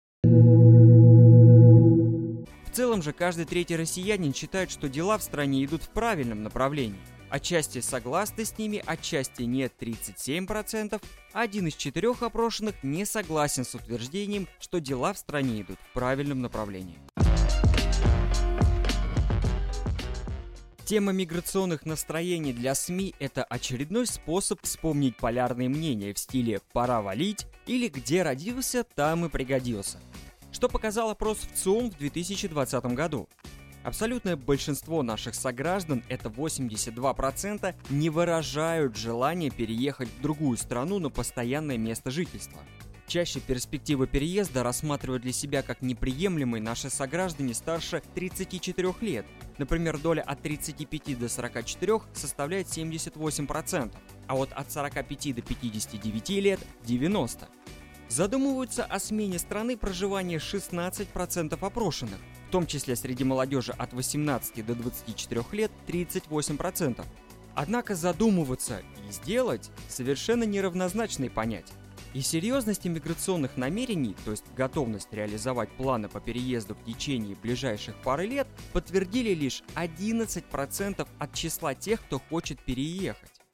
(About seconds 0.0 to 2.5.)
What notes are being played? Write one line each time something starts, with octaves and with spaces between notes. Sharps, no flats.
A#2 E3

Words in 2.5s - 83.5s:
В целом же каждый третий россиянин считает, что дела в стране идут в правильном направлении. Отчасти согласны с ними, отчасти нет 37%, а один из четырех опрошенных не согласен с утверждением, что дела в стране идут в правильном направлении. Тема миграционных настроений для СМИ– это очередной способ вспомнить полярные мнения в стиле «пора валить» или «где родился, там и пригодился», что показал опрос в ЦУМ в 2020 году. Абсолютное большинство наших сограждан, это 82%, не выражают желание переехать в другую страну на постоянное место жительства. Чаще перспективы переезда рассматривают для себя как неприемлемые наши сограждане старше 34 лет. Например, доля от 35 до 44 составляет 78%, а вот от 45 до 59 лет– 90%. Задумываются о смене страны проживания 16% опрошенных, в том числе среди молодежи от 18 до 24 лет 38%. Однако задумываться и сделать совершенно неравнозначные понятия. И серьезность иммиграционных намерений, то есть готовность реализовать планы по переезду в течение ближайших пары лет, подтвердили лишь 11% от числа тех, кто хочет переехать.